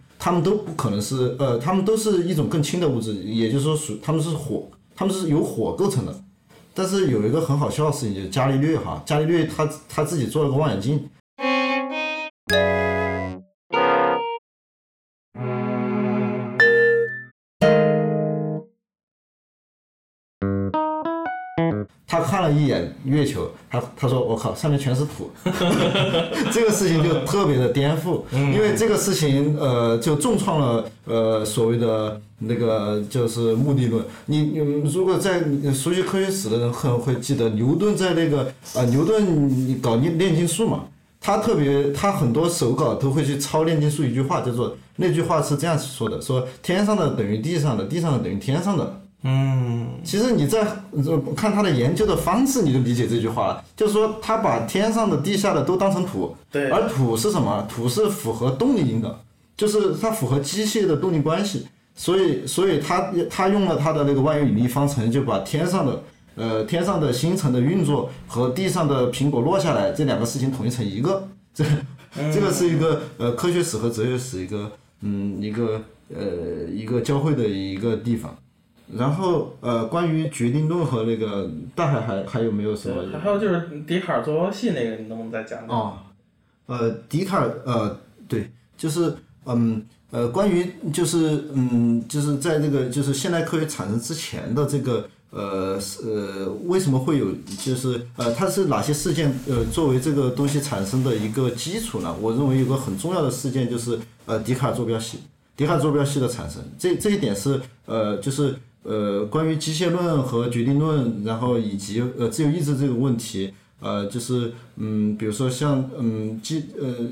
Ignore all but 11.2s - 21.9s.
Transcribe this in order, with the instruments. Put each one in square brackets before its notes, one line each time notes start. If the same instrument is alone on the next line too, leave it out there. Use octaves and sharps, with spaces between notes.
[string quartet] C4 C#4
D#4
[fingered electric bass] F#2 [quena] G#4 [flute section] B4 E5 F5 [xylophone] D5 G#6
[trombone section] C#3 F3 B3 [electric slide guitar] A#4
[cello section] B2 G#3
[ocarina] A#4 [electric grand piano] A6
[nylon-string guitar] D#3 G#3 A3 D#5 F5
[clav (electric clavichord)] G2
D#4
E4
F#5
E3
G#2